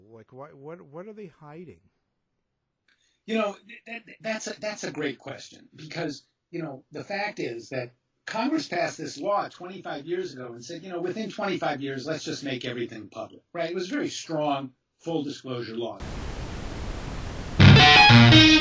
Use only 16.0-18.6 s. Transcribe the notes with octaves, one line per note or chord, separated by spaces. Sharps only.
C#2 G2
A4 F#5
G#5
A#2
D#4